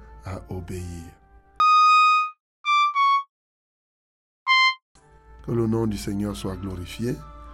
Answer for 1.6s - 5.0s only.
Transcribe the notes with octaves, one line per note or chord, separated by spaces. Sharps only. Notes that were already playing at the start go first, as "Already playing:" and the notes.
Already playing: D#6
D6
C#6
C6